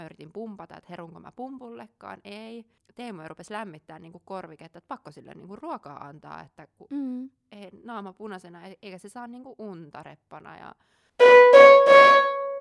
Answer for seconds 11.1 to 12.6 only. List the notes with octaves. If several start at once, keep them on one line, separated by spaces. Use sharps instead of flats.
B4
C#5
C#5